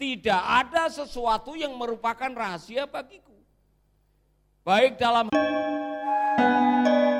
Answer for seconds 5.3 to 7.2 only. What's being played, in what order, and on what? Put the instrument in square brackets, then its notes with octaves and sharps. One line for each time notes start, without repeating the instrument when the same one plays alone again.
[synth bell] D4 D#5
[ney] G#5
[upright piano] B3
[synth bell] D5 D#5